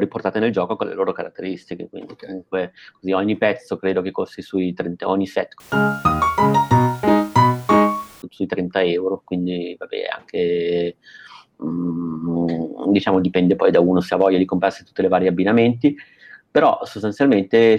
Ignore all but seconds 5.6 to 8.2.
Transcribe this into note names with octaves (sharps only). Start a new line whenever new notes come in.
C#3 G#3 F6
D#2 D#6
C#6
C#3 G#3 B5
A#5
B2 A#5
G#3 D#4
B2 B5
G#3 D#4 C#6